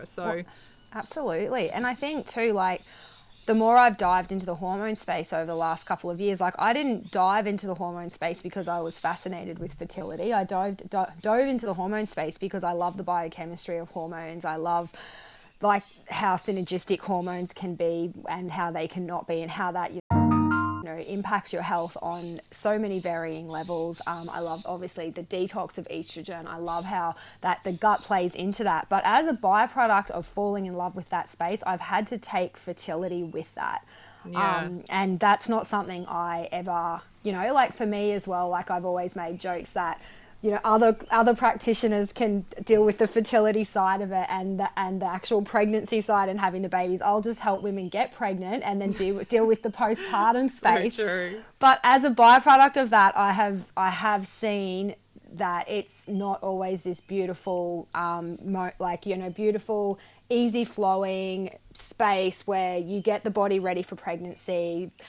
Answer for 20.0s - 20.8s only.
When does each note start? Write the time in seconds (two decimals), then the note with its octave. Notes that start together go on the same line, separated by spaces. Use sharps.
20.10 G2 D#3 A#3 D#4 F5 A#5
20.31 A#5 D#6
20.51 C6 F6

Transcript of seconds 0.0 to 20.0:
So, well, absolutely, and I think too, like the more I've dived into the hormone space over the last couple of years, like I didn't dive into the hormone space because I was fascinated with fertility. I dived, do- dove into the hormone space because I love the biochemistry of hormones. I love like how synergistic hormones can be and how they cannot be and how that you